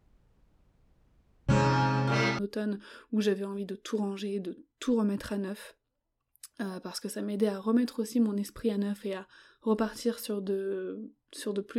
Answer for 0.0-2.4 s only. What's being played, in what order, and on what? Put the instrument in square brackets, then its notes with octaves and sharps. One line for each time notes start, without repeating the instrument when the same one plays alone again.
[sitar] G#2 F3 C#4 [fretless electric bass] C3 G#3
[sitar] A2 G3 A3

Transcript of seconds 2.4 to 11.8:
automne, où j'avais envie de tout ranger, de tout remettre à neuf. Euh, parce que ça m'aidait à remettre aussi mon esprit à neuf et à repartir sur de, sur de plus